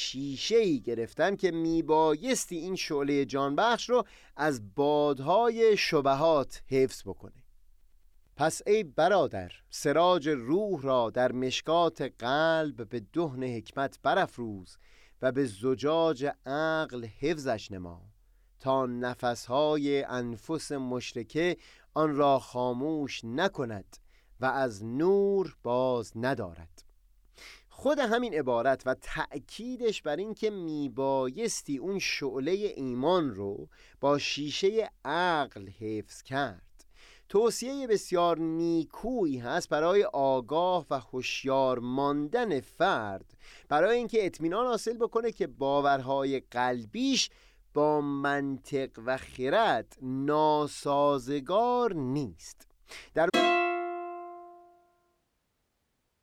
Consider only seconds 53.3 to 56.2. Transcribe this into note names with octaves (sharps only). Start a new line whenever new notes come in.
F4 E5 C#6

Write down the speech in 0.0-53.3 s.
شیشه ای گرفتن که میبایستی این شعله جانبخش رو از بادهای شبهات حفظ بکنه پس ای برادر سراج روح را در مشکات قلب به دهن حکمت برافروز و به زجاج عقل حفظش نما تا نفسهای انفس مشرکه آن را خاموش نکند و از نور باز ندارد. خود همین عبارت و تأکیدش بر اینکه میبایستی اون شعله ایمان رو با شیشه عقل حفظ کرد. توصیه بسیار نیکویی هست برای آگاه و هوشیار ماندن فرد برای اینکه اطمینان حاصل بکنه که باورهای قلبیش با منطق و خرد ناسازگار نیست. در